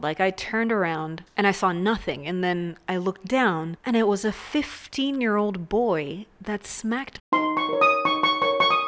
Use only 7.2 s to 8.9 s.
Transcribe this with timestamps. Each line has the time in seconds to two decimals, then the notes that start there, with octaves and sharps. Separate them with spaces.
7.32 D#4 C6
7.57 C#6
7.69 A#4 C#5
7.81 D#6
8.05 D#4 C#6
8.23 C#6
8.42 A#4 C#5 C#6
8.60 C#6
8.70 D#6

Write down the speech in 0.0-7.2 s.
Like I turned around and I saw nothing. And then I looked down and it was a 15 year old boy that smacked